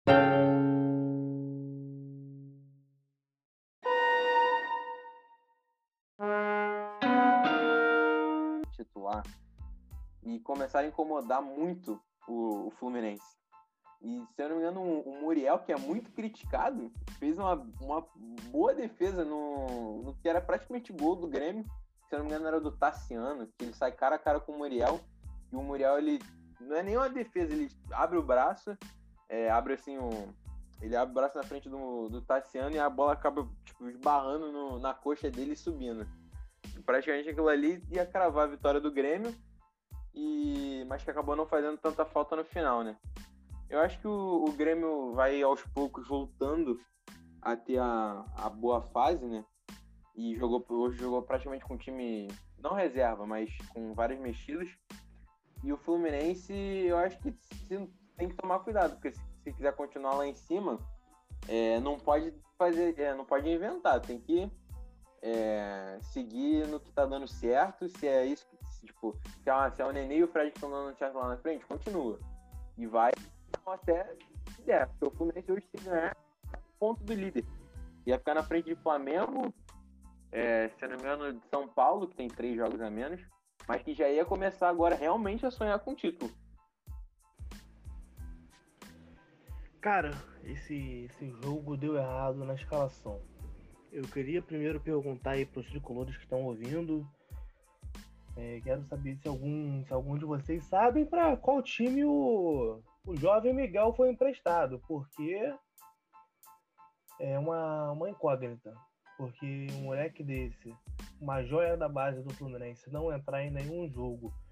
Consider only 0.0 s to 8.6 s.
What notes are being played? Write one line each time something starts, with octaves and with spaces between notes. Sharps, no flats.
C#3 A4 F5 G5
B4 A#5
G#3
B3 C#4 F#5
D#4 A#4 F5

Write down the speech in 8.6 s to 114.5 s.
titular, e começaram a incomodar muito o, o Fluminense. E se eu não me engano, o, o Muriel, que é muito criticado, fez uma, uma boa defesa no, no que era praticamente gol do Grêmio. Se eu não me engano, era do Tassiano, que ele sai cara a cara com o Muriel. E o Muriel ele não é nenhuma defesa, ele abre o braço, é, abre assim um. Ele abre o braço na frente do, do Tassiano e a bola acaba tipo, esbarrando no, na coxa dele e subindo. Praticamente aquilo ali ia cravar a vitória do Grêmio, e mas que acabou não fazendo tanta falta no final, né? Eu acho que o, o Grêmio vai aos poucos voltando a ter a, a boa fase, né? E jogou, hoje jogou praticamente com time, não reserva, mas com vários mexidos. E o Fluminense, eu acho que tem que tomar cuidado, porque se, se quiser continuar lá em cima, é, não pode fazer, é, não pode inventar, tem que é, seguir no que tá dando certo. Se é isso, se, tipo, se é, se é o Nenê e o Fred que estão dando certo lá na frente, continua. E vai até der, porque o Fluminense hoje se ganhar ponto do líder. Ia ficar na frente de Flamengo, é, se não me engano, de São Paulo, que tem três jogos a menos mas que já ia começar agora realmente a sonhar com o título. Cara, esse, esse jogo deu errado na escalação. Eu queria primeiro perguntar aí para os tricolores que estão ouvindo. É, quero saber se algum, se algum de vocês sabem para qual time o, o jovem Miguel foi emprestado, porque é uma, uma incógnita. Porque um moleque desse uma joia da base do Fluminense, não entrar em nenhum jogo